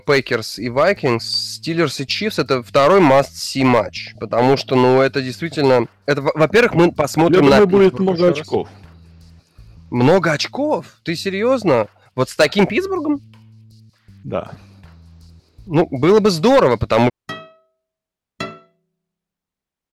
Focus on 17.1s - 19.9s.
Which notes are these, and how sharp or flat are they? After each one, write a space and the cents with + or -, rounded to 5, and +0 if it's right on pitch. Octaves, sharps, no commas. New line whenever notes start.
E5 -40
E5 +20